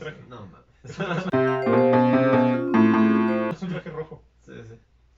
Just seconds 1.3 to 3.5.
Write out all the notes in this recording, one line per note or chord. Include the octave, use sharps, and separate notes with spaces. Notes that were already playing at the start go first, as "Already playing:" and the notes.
C3 G4
F5
A#2 C5
B2
C5
B2 C#4
C3 C#4
G#4
B2
C#4
F4
C4
A2
C4
A2 G#4
F4
C5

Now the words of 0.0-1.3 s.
con traje. No, mames. es un traje,